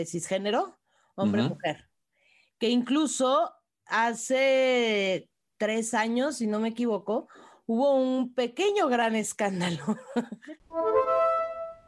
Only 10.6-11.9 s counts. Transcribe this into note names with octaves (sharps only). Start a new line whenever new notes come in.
E4
A4
C5
E5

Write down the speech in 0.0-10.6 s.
cisgénero, hombre-mujer. Que incluso hace tres años, si no me equivoco, hubo un pequeño gran escándalo,